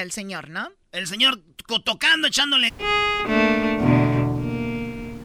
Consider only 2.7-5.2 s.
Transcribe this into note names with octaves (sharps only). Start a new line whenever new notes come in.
G#4
A3 A#3 D4
E2 B2 D3
A#3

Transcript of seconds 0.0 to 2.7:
el señor, ¿no? El señor tocando, echándole